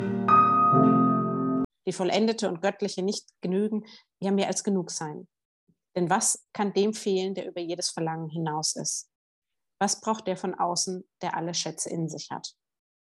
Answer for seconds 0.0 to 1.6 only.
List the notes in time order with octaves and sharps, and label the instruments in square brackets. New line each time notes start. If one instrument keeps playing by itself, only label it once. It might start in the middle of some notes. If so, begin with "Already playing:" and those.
Already playing: [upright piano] A#2 G3 A#3
D#6
C3 F3 A3